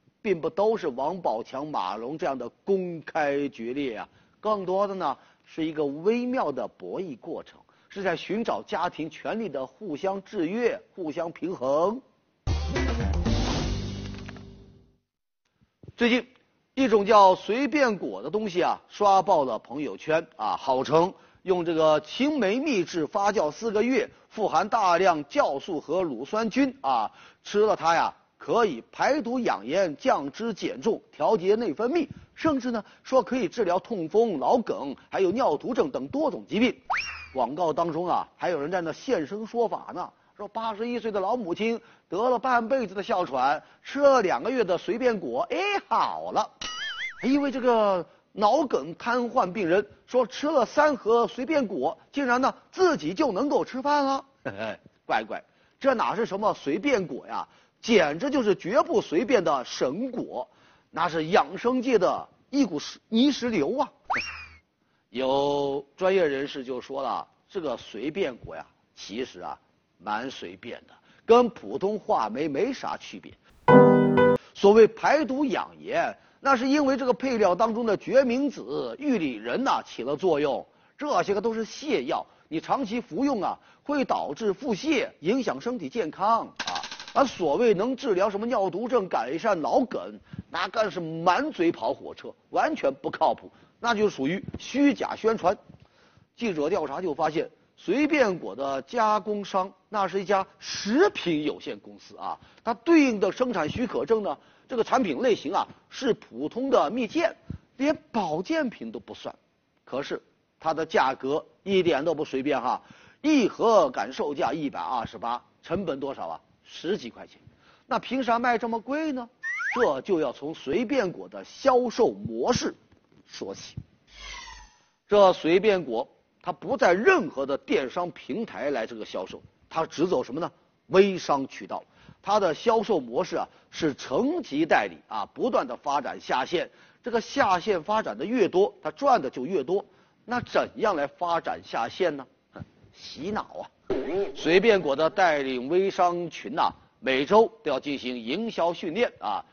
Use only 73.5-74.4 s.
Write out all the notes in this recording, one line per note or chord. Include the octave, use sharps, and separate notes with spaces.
D#3 G3 B3 B4
B4